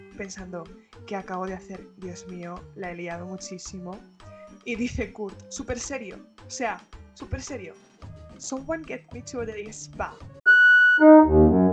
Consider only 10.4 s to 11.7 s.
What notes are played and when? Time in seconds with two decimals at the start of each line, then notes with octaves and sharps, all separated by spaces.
10.47 F#6
11.00 D#4
11.24 D#2
11.46 F#2